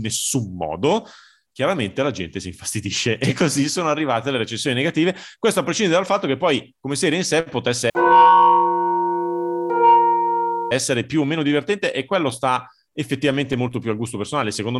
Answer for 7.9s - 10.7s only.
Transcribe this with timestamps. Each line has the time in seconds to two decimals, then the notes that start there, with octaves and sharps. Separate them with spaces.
7.95 F3 B4 A#5 C#6
9.70 A#4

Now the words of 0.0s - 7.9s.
nessun modo, chiaramente la gente si infastidisce e così sono arrivate le recensioni negative. Questo a prescindere dal fatto che poi come serie in sé potesse